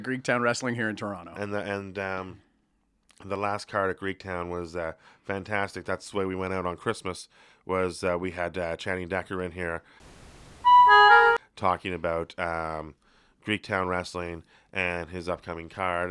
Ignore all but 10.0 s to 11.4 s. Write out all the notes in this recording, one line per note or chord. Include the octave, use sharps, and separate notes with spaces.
B5
G#4
A#4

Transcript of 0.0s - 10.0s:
Greektown Wrestling here in Toronto. and the and um, the last card at Greektown was uh, fantastic. That's the way we went out on Christmas. Was uh, we had uh, Channing Decker in here